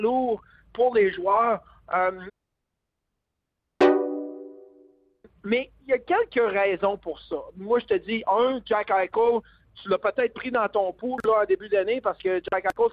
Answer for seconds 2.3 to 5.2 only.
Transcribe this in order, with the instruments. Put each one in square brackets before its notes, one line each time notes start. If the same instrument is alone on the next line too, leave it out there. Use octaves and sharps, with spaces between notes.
[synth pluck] D4 F#4 G4 B4 D5 D#5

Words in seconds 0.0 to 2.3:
lourd pour les joueurs. Euh,